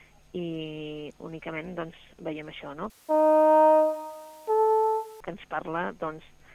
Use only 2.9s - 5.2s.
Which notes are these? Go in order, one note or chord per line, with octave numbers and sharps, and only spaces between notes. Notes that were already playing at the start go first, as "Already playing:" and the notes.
D#4
A4